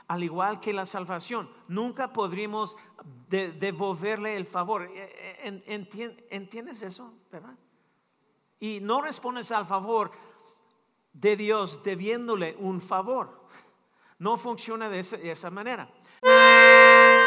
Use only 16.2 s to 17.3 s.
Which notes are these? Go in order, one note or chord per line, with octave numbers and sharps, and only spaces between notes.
A#3 C5